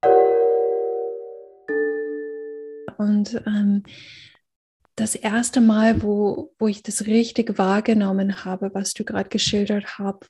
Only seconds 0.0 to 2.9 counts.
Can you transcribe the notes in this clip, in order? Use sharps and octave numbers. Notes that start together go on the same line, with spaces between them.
F4 G4 A#4 C#5 D5 F#5
D4 A4 A6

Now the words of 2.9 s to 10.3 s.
Und ähm, das erste Mal, wo, wo ich das richtig wahrgenommen habe, was du gerade geschildert hast,